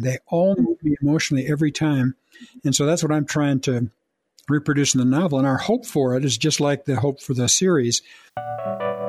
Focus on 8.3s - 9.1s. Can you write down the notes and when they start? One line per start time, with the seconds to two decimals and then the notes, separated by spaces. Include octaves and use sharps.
8.37 A#2 D5 F#5
8.58 C#5 E5
8.65 G3
8.80 B4 D5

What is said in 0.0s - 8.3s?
They all moved me emotionally every time. And so that's what I'm trying to reproduce in the novel. And our hope for it is just like the hope for the series.